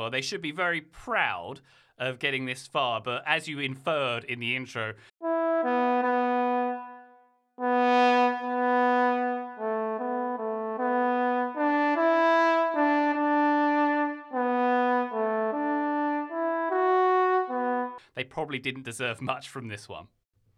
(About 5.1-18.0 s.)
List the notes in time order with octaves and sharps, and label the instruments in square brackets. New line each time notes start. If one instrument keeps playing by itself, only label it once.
[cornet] E4
B3
B3
B3
B3
A3
B3
A3
B3
D4
E4
D4
D4
B3
A3
D4
E4
F#4
B3